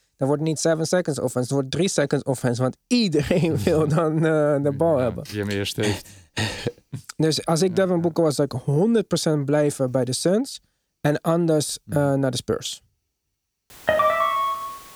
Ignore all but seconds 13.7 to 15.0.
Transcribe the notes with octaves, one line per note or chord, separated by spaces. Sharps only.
D#5
D6
E5
C#6